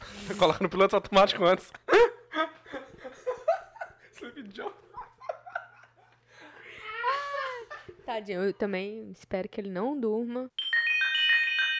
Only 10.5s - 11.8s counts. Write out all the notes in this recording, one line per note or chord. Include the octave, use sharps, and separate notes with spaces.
G7
A#6
D#7
G6
F#7
A#6
D#7
G6